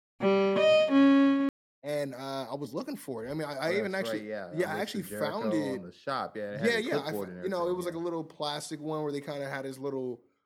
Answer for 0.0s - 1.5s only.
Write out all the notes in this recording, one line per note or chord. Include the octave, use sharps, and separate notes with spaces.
G3
D#5
C#4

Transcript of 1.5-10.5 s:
and uh, I was looking for it. I mean, I, I Oh, even that's right, actually yeah, yeah, I actually found it in the shop. Yeah, it yeah, yeah. I, clipboard f- and you know, it was like a little plastic one where they kind of had his little